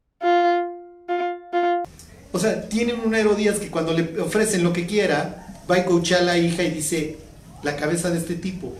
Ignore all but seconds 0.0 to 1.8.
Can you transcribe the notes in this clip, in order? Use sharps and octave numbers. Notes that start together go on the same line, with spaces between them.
F4
F4
F4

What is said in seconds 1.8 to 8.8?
o sea, tienen un Herodías que cuando le ofrecen lo que quiera, va a coachar a la hija y dice, la cabeza de este tipo.